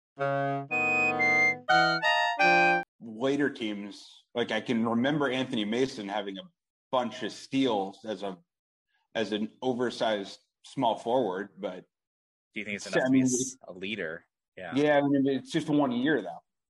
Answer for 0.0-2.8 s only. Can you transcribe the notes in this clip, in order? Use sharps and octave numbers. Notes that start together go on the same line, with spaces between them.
C#3
A2 D#3 B3 D#7
C7
E3 D#5 F#5 F6
D#5 F5 A5 A#5
F3 D4 G5 D#7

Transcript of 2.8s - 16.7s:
later teams, like I can remember Anthony Mason having a bunch of steals as a as an oversized small forward, but do you think it's enough I mean, to be a leader? Yeah. Yeah, I mean, it's just one year though.